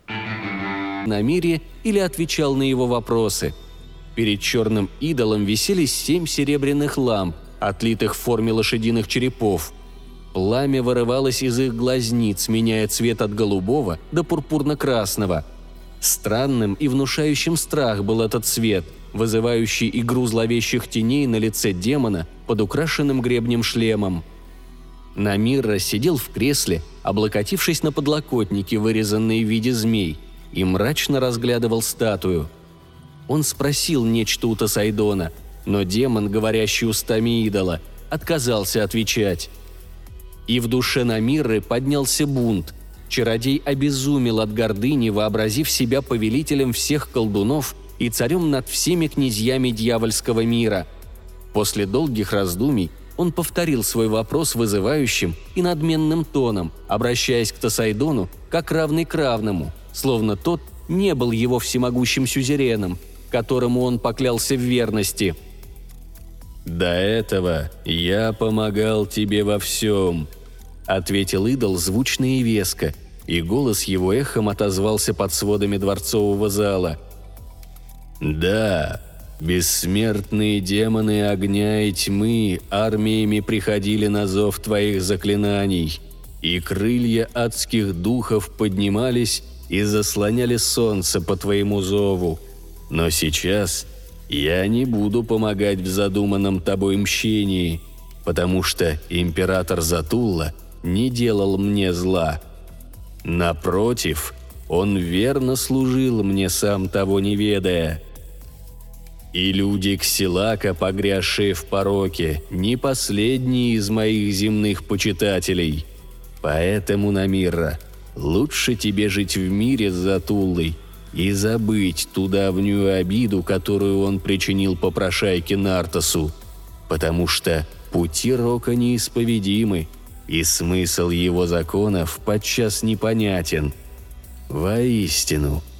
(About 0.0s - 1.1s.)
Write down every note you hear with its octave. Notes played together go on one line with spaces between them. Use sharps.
A2
A2
G2
G2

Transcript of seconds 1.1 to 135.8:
Намире или отвечал на его вопросы. Перед черным идолом висели семь серебряных ламп, отлитых в форме лошадиных черепов– Пламя вырывалось из их глазниц, меняя цвет от голубого до пурпурно-красного. Странным и внушающим страх был этот цвет, вызывающий игру зловещих теней на лице демона под украшенным гребнем шлемом. Намирра сидел в кресле, облокотившись на подлокотники, вырезанные в виде змей, и мрачно разглядывал статую. Он спросил нечто у Тасайдона, но демон, говорящий устами идола, отказался отвечать. И в душе Намиры поднялся бунт. Чародей обезумел от гордыни, вообразив себя повелителем всех колдунов и царем над всеми князьями дьявольского мира. После долгих раздумий он повторил свой вопрос вызывающим и надменным тоном, обращаясь к Тасайдону как равный к равному, словно тот не был его всемогущим сюзереном, которому он поклялся в верности– «До этого я помогал тебе во всем»,— ответил идол звучно и веско, и голос его эхом отозвался под сводами дворцового зала. «Да, бессмертные демоны огня и тьмы армиями приходили на зов твоих заклинаний, и крылья адских духов поднимались и заслоняли солнце по твоему зову. Но сейчас я не буду помогать в задуманном тобой мщении, потому что император Затулла не делал мне зла. Напротив, он верно служил мне сам того не ведая. И люди Ксилака, погрязшие в пороке, не последние из моих земных почитателей. Поэтому, Намира, лучше тебе жить в мире с Затуллой, и забыть ту давнюю обиду, которую он причинил попрошайке Нартасу, потому что пути Рока неисповедимы, и смысл его законов подчас непонятен. Воистину,